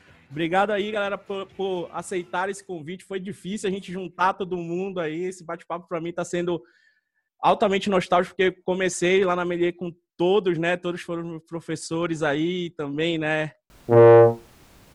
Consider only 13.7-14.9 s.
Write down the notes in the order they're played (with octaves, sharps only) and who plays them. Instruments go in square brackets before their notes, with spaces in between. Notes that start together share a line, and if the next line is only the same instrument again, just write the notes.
[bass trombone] A#2